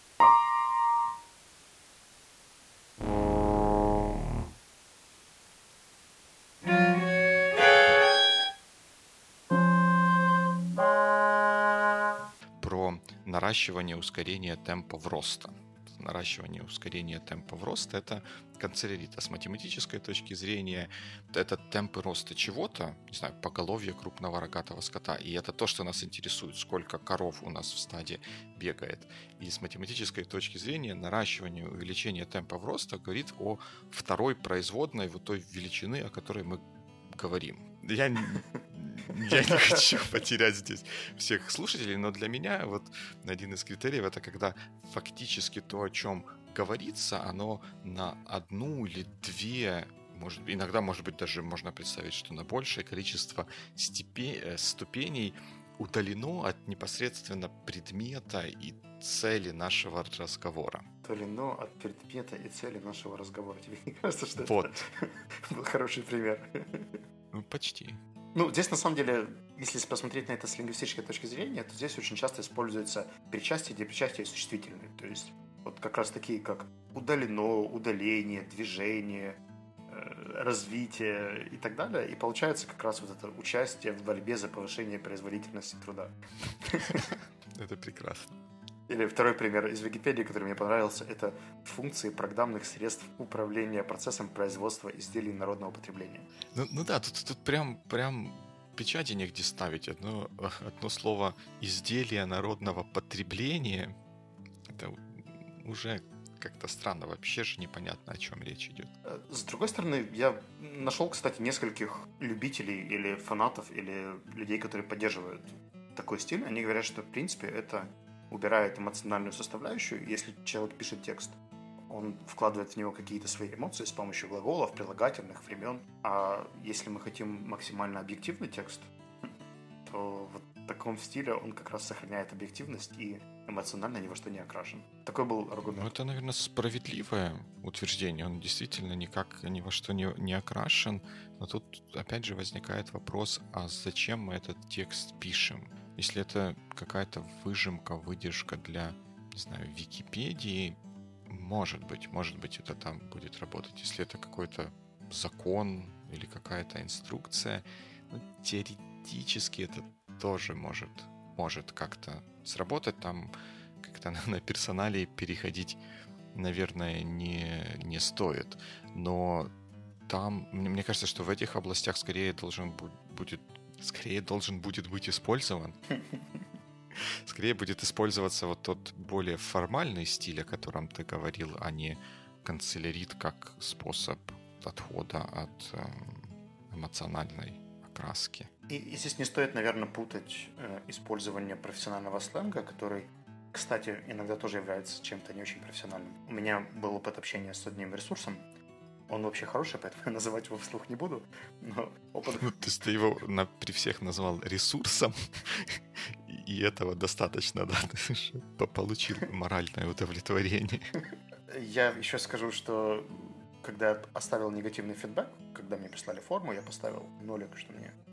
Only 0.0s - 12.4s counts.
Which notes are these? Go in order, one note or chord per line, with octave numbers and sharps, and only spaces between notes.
A#5 C6 D6
D#1 G#2
F3 F#3 F4
F#4 C#5
G#4 A4 B4 C#5 F5 G5
G5 G#6
F3 C#4 C5
G#3 C#5 G5 C6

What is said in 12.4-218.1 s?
про наращивание, ускорение темпов роста. Наращивание, ускорение темпов роста– это канцелярит. А с математической точки зрения это темпы роста чего-то, не знаю, поголовья крупного рогатого скота. И это то, что нас интересует, сколько коров у нас в стаде бегает. И с математической точки зрения наращивание, увеличение темпов роста говорит о второй производной вот той величины, о которой мы говорим. Я я не хочу потерять здесь всех слушателей, но для меня вот один из критериев это когда фактически то, о чем говорится, оно на одну или две может, иногда, может быть, даже можно представить, что на большее количество степе, э, ступеней удалено от непосредственно предмета и цели нашего разговора. Удалено от предмета и цели нашего разговора. Тебе не кажется, что вот. это был хороший пример? Ну, почти. Ну, здесь на самом деле, если посмотреть на это с лингвистической точки зрения, то здесь очень часто используется причастие, где причастие существительное. То есть вот как раз такие, как удалено, удаление, движение, развитие и так далее. И получается как раз вот это участие в борьбе за повышение производительности труда. Это прекрасно. Или второй пример из Википедии, который мне понравился, это функции программных средств управления процессом производства изделий народного потребления. Ну, ну да, тут, тут прям, прям печати негде ставить. Одно, одно слово «изделие народного потребления»— это уже как-то странно. Вообще же непонятно, о чем речь идет. Э, с другой стороны, я нашел, кстати, нескольких любителей или фанатов, или людей, которые поддерживают такой стиль. Они говорят, что, в принципе, это убирает эмоциональную составляющую. Если человек пишет текст, он вкладывает в него какие-то свои эмоции с помощью глаголов, прилагательных, времен. А если мы хотим максимально объективный текст, то вот в таком стиле он как раз сохраняет объективность и эмоционально ни во что не окрашен. Такой был аргумент. Ну, это, наверное, справедливое утверждение. Он действительно никак ни во что не, не окрашен. Но тут, опять же, возникает вопрос, а зачем мы этот текст пишем? Если это какая-то выжимка, выдержка для, не знаю, Википедии, может быть, может быть, это там будет работать. Если это какой-то закон или какая-то инструкция, ну, теоретически это тоже может, может как-то сработать. Там как-то на персонале переходить, наверное, не, не стоит. Но там, мне кажется, что в этих областях скорее должен будет скорее должен будет быть использован. Скорее будет использоваться вот тот более формальный стиль, о котором ты говорил, а не канцелярит как способ отхода от э, эмоциональной окраски. И, и здесь не стоит, наверное, путать э, использование профессионального сленга, который, кстати, иногда тоже является чем-то не очень профессиональным. У меня был опыт общения с одним ресурсом, он вообще хороший, поэтому я называть его вслух не буду. Но опыт... Ну, то есть ты его на, при всех назвал ресурсом, и этого достаточно, да? Ты получил моральное удовлетворение. Я еще скажу, что когда я оставил негативный фидбэк, когда мне прислали форму, я поставил нолик, что мне